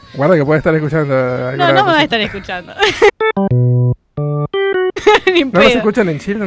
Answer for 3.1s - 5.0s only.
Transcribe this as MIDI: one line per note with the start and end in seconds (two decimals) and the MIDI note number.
3.21 3.30 69
3.37 3.47 55
3.51 3.92 47
4.17 4.45 50
4.54 4.72 67
4.74 4.90 66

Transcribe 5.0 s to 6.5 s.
Ni ¿No nos pedo. escuchan en Chile?